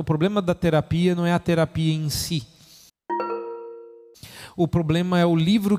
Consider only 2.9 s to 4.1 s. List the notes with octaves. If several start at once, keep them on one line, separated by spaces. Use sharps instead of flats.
F4
B4
A#4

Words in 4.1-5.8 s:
o problema é o livro